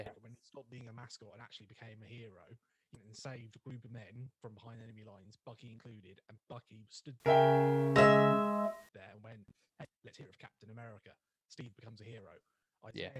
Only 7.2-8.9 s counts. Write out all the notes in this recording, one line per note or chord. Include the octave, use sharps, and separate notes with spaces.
C#3 A#4 E5 G5
G#3 E5 E6 A#6